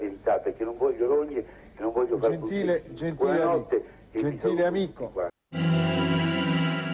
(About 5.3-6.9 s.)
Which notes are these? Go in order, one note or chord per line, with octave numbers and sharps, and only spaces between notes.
F#2 E3 C4 E4 B5 F6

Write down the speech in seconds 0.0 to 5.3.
verità perché non voglio rogne e non voglio fare gentile, gentile amico, gentile amico